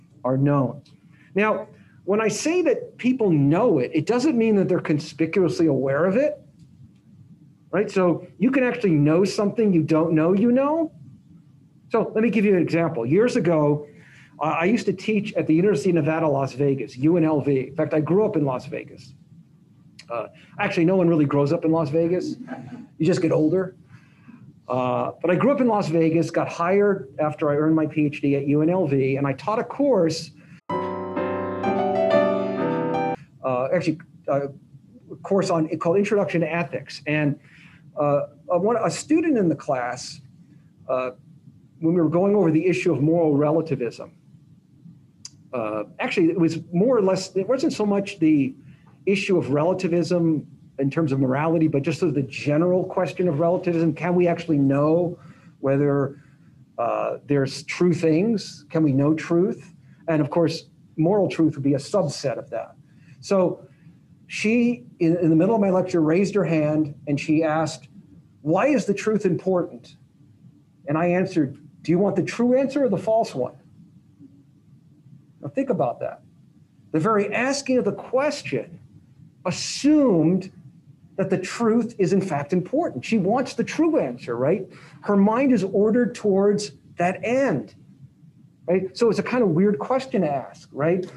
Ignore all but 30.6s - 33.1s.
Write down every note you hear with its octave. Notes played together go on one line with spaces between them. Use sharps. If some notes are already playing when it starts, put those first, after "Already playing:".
G2 F#3 C4 B5
G2 F#3 C4
B2 G3 D4 G5
F#5
E5
B2 G3 D4 D5
C3 E3 B3 D4
G5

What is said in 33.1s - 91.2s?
uh, actually, a course on called Introduction to Ethics. And uh, a, one, a student in the class, uh, when we were going over the issue of moral relativism, actually, it was more or less, it wasn't so much the issue of relativism in terms of morality, but just sort of the general question of relativism. Can we actually know whether uh, there's true things? Can we know truth? And of course, moral truth would be a subset of that. So she, in, in the middle of my lecture, raised her hand and she asked, Why is the truth important? And I answered, Do you want the true answer or the false one? Now think about that. The very asking of the question assumed that the truth is in fact important. She wants the true answer, right? Her mind is ordered towards that end, right? So it's a kind of weird question to ask, right?